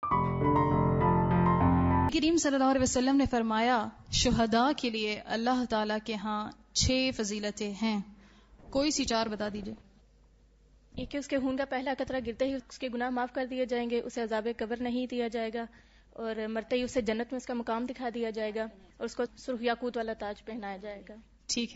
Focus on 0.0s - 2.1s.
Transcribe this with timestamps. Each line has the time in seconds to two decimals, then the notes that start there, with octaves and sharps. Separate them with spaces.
0.03 D6
0.11 F1 B5 C#6
0.41 D3 B5
0.56 A#5 C6
0.71 F1
1.01 F3 A5 B5
1.31 F3
1.46 A#5 C6
1.60 F2
1.91 A5 B5